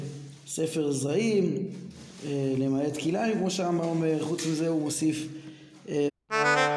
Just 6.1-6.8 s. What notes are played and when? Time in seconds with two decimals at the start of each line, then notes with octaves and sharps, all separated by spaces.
6.31 D3 A3
6.43 B3
6.56 C4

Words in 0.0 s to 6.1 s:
בספר זרעים, אה, למעט כלאיים, כמו שהרמב"ם אומר, חוץ מזה הוא מוסיף אה,